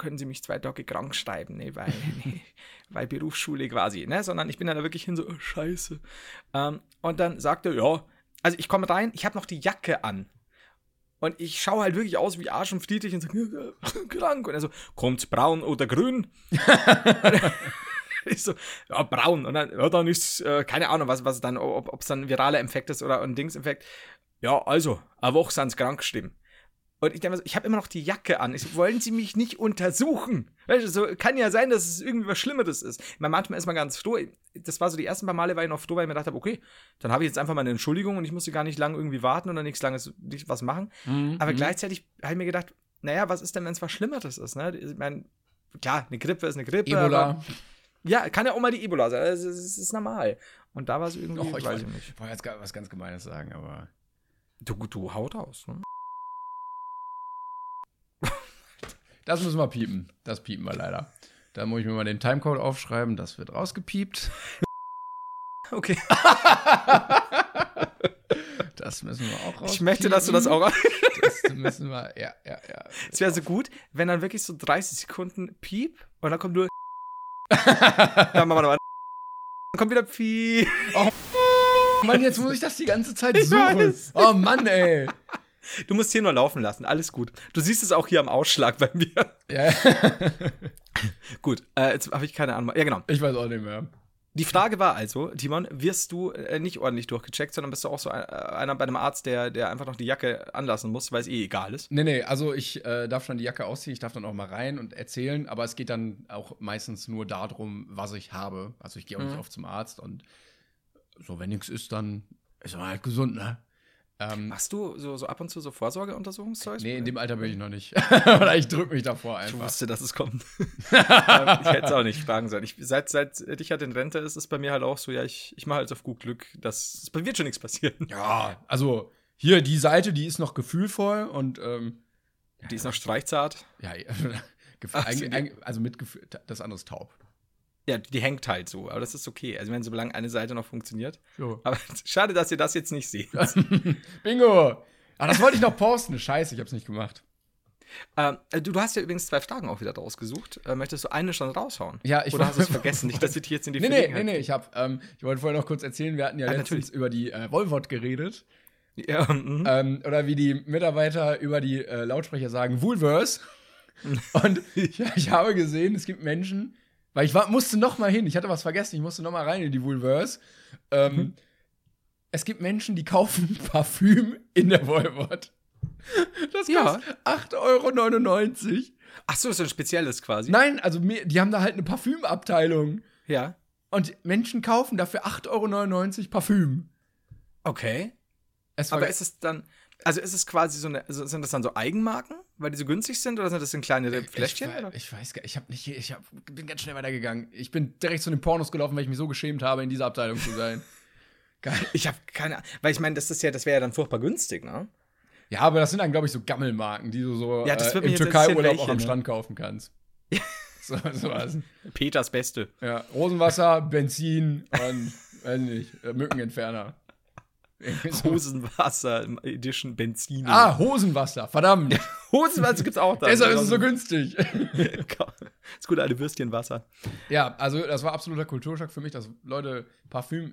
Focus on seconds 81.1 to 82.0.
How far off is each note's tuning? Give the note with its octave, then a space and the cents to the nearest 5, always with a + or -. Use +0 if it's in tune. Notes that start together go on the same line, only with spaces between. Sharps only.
B4 +35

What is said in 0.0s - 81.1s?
können Sie mich zwei Tage krank schreiben? Nee, weil, nee, weil Berufsschule quasi, ne? Sondern ich bin dann da wirklich hin so, oh, scheiße. Ähm, und dann sagte er, ja, also ich komme rein, ich habe noch die Jacke an. Und ich schaue halt wirklich aus wie Arsch und Friedrich und sage, krank. Und er so, kommt's braun oder grün? ich so, ja, braun. Und dann, ja, dann ist, äh, keine Ahnung, was, was dann, ob es dann ein viraler Infekt ist oder ein Dingsinfekt. Ja, also, eine Woche sind krank geschrieben. Und ich denke so, ich habe immer noch die Jacke an. Ich so, wollen Sie mich nicht untersuchen? Weißt du, so kann ja sein, dass es irgendwie was Schlimmeres ist. Ich meine, manchmal ist man ganz froh. Das war so die ersten paar Male, war ich noch froh, weil ich mir gedacht habe, okay, dann habe ich jetzt einfach mal eine Entschuldigung und ich musste gar nicht lange irgendwie warten oder nichts langes nicht was machen. Mhm. Aber gleichzeitig habe ich mir gedacht, naja, was ist denn, wenn es was Schlimmeres ist? Ne? Ich meine, klar, eine Grippe ist eine Grippe. Ebola. Aber, ja, kann ja auch mal die Ebola sein. Das ist, das ist normal. Und da war es irgendwie, Oh, ich weiß wollte ich nicht. wollte jetzt was ganz Gemeines sagen, aber. Du, du haut aus. Ne? Das müssen wir piepen. Das piepen wir leider. Da muss ich mir mal den Timecode aufschreiben. Das wird rausgepiept. Okay. Das müssen wir auch raus. Ich möchte, dass du das auch. Das müssen wir, ja, ja, ja. Es wäre so gut, wenn dann wirklich so 30 Sekunden Piep und dann kommt nur. ja, machen wir mal. Dann kommt wieder Piep. Oh